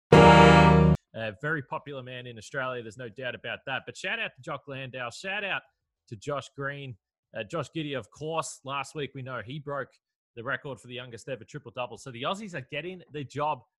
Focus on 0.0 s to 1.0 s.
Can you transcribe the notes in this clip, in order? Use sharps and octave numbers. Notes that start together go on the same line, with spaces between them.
D#2 E3 F#3 G3 A#3 C#4 A#4